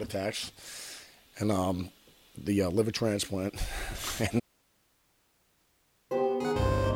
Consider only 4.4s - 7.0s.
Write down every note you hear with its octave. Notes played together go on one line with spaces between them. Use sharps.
B3 G4 C5
D#3 G#4 F#5
G1 C2 C5
C#4
E2 G#2